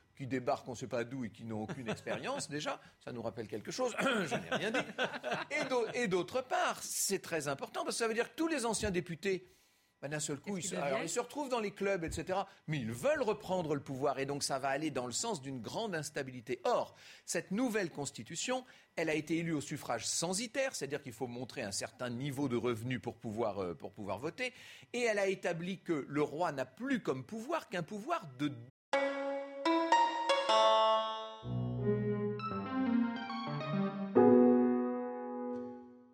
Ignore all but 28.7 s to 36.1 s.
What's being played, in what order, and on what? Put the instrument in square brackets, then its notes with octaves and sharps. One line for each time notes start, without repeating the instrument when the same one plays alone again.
[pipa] C#4
E4
A#5
C#5
A3
[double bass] B1
G#3
[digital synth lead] E6
G2
C4
A#3
G5
C#6
D3
D#5
G3
[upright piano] B3 F#4 G#4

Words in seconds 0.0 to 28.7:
qui débarquent on ne sait pas d'où et qui n'ont aucune expérience déjà, ça nous rappelle quelque chose, je n'ai rien dit. Et d'autre part, c'est très important parce que ça veut dire que tous les anciens députés bah, d'un seul coup, ils se, alors, ils se retrouvent dans les clubs, etc. Mais ils veulent reprendre le pouvoir et donc ça va aller dans le sens d'une grande instabilité. Or, cette nouvelle constitution, elle a été élue au suffrage censitaire, c'est-à-dire qu'il faut montrer un certain niveau de revenu pour pouvoir, euh, pour pouvoir voter. Et elle a établi que le roi n'a plus comme pouvoir qu'un pouvoir de,